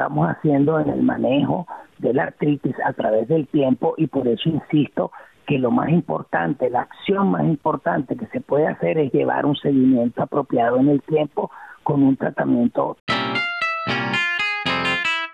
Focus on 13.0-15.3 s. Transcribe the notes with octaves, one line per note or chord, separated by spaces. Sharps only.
C2 A#2 G3 A#3 C#4 E5
F5
E5
C2 A#2 G3 A#3 C#4
F4
G#4
F2 C3 G3 C4 G#4
F4
E4